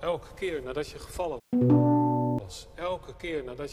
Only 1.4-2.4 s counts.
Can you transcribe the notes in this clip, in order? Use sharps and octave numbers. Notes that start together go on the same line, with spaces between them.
B3
B2
D4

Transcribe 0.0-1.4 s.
Elke keer nadat je gevallen